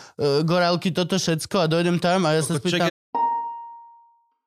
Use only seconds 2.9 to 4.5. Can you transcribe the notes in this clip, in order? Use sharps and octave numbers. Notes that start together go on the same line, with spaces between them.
A#5